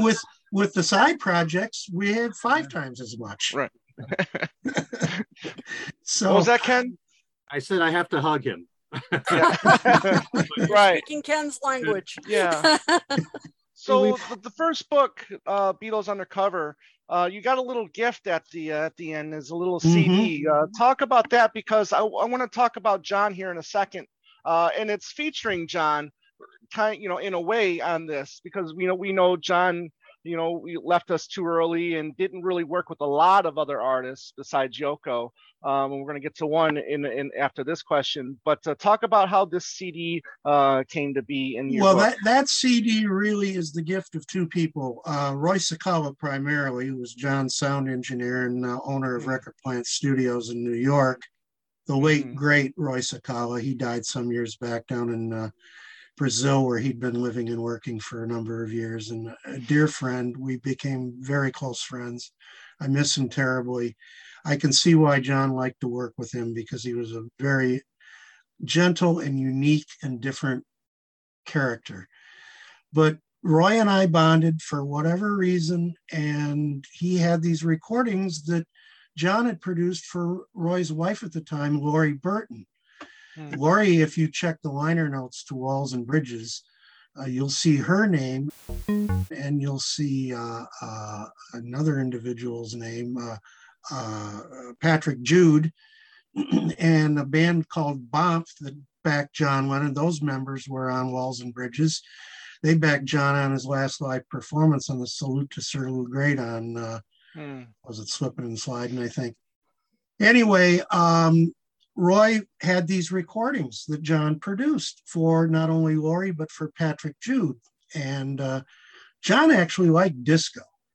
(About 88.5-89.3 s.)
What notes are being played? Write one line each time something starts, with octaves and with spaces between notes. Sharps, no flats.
D#1
G#3
F#2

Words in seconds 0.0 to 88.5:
with with the side projects, we had five times as much. Right. so What was that, Ken? I said I have to hug him. Right. Speaking Ken's language. Yeah. So the, the first book, uh, Beatles Undercover, uh, you got a little gift at the uh, at the end is a little CD. Uh, talk about that because I, I want to talk about John here in a second, uh, and it's featuring John, kind you know in a way on this because we know we know John you know left us too early and didn't really work with a lot of other artists besides Yoko. Um, and we're going to get to one in, in after this question, but uh, talk about how this CD uh, came to be in your Well, book. that, that CD really is the gift of two people. Uh, Roy Cicala, primarily, who was John's sound engineer and uh, owner of Record Plant Studios in New York. The late, Mhm. great Roy Cicala, He died some years back down in uh, Brazil, where he'd been living and working for a number of years. And a dear friend, we became very close friends. I miss him terribly. I can see why John liked to work with him because he was a very gentle and unique and different character. But Roy and I bonded for whatever reason, and he had these recordings that John had produced for Roy's wife at the time, Lori Burton. Hmm. Lori, if you check the liner notes to Walls and Bridges, uh, you'll see her name